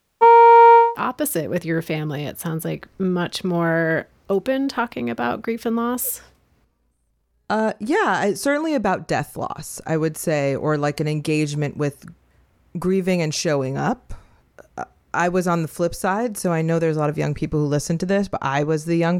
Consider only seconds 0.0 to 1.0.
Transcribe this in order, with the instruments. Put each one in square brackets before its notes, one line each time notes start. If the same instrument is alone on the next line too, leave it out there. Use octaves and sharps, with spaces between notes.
[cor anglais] A#4